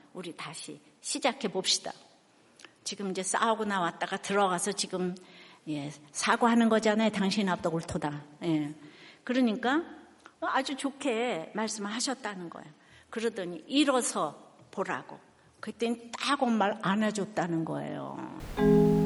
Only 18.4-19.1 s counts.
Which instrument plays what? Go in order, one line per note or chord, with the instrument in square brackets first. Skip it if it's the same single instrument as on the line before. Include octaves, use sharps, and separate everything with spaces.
[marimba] E3 G#3 C4 G#4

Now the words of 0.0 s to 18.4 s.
우리 다시 시작해 봅시다. 지금 이제 싸우고 나왔다가 들어가서 지금 예, 사과하는 거잖아요. 당신 앞도 옳도다. 예. 그러니까 아주 좋게 말씀을 하셨다는 거예요. 그러더니 일어서 보라고. 그때는 딱 엄마를 안아줬다는 거예요.